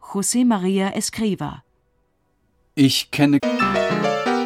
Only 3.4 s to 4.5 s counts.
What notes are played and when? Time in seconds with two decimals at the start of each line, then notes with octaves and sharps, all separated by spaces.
3.43 A#3 B3 D#5
3.59 C#2 G3 D6 E6 A6 E7
3.74 F#4 A#4 D#5 E5
3.90 D3 F3 G#3
4.03 A4 C#5 D5 F5
4.26 B3 G4 A#4 F#5 G5